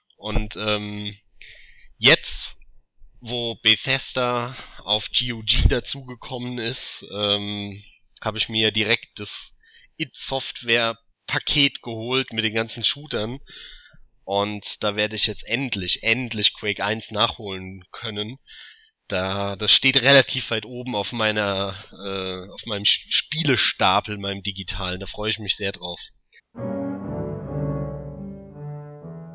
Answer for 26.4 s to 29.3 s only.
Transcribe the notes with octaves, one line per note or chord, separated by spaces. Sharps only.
G2 B2 A#3 C#4
G#1 D2 B2 D3 E3
F#1 C2 D3 C#4
G3
D3
E2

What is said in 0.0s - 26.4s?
Und ähm, jetzt, wo Bethesda auf GOG dazugekommen ist, ähm, habe ich mir direkt das It-Software-Paket geholt mit den ganzen Shootern. Und da werde ich jetzt endlich, endlich Quake 1 nachholen können. Da, das steht relativ weit oben auf meiner, äh, auf meinem Spielestapel, meinem digitalen. Da freue ich mich sehr drauf.